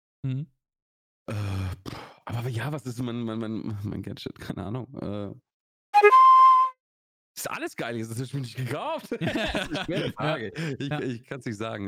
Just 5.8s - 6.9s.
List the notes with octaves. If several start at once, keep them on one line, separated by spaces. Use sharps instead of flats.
G#5
G#4
C6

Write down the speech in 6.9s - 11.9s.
ist alles geil, jetzt hast du mir nicht gekauft. eine Frage. Ich, ja. ich kann es nicht sagen.